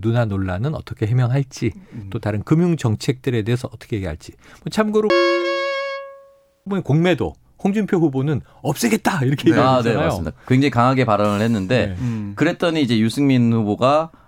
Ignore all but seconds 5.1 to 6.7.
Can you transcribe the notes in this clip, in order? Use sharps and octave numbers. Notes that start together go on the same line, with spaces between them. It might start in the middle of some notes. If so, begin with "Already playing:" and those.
Already playing: F4 C#5
C#5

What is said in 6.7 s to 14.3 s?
보면 공매도 홍준표 후보는 없애겠다 이렇게 네. 얘기했잖아요. 아, 네, 맞습니다. 굉장히 강하게 발언을 했는데 네. 음. 그랬더니 이제 유승민 후보가